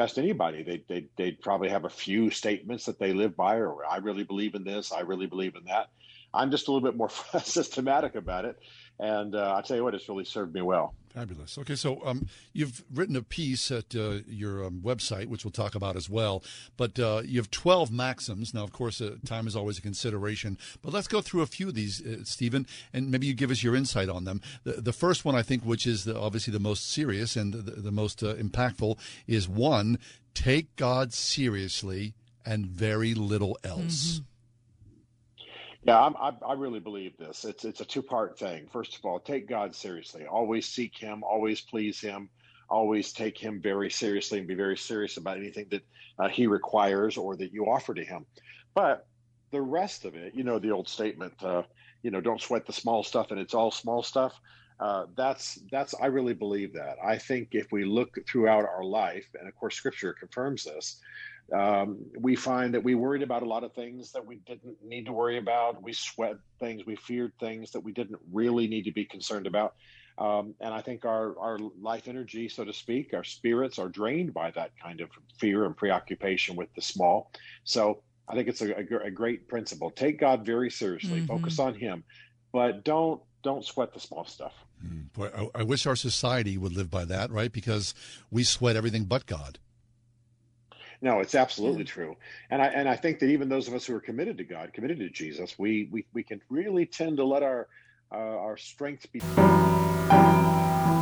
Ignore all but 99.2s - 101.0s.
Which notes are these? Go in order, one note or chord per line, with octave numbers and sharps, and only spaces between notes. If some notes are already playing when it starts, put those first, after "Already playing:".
Already playing: F#2 E3
F#2 E3 G3
F#2 E3 G3 G5
E3